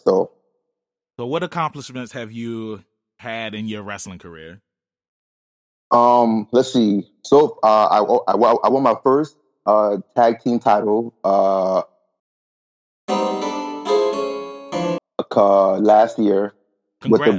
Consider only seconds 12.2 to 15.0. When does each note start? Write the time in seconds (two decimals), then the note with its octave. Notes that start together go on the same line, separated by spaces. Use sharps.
13.08 G3 B3 C4 D#4 G4
13.42 D4 A4 B5
13.86 E4 F4 G#4 A4 C5
14.13 C#4
14.72 E3 F3 D4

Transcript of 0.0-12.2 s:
So So, what accomplishments have you had in your wrestling career? Um, let's see. So uh, I, I I won my first uh tag team title uh,